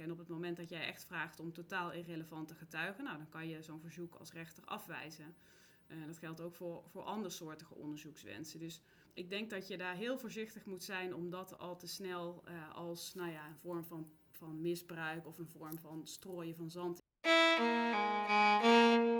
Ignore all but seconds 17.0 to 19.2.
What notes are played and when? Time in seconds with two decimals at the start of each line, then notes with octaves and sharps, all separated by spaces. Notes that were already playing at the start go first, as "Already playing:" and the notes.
17.24 E4
17.59 A#3
17.93 G#3
18.26 G#3
18.61 A#3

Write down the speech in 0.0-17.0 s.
En op het moment dat jij echt vraagt om totaal irrelevante getuigen, nou, dan kan je zo'n verzoek als rechter afwijzen. Uh, dat geldt ook voor, voor andersoortige onderzoekswensen. Dus ik denk dat je daar heel voorzichtig moet zijn om dat al te snel uh, als nou ja, een vorm van, van misbruik of een vorm van strooien van zand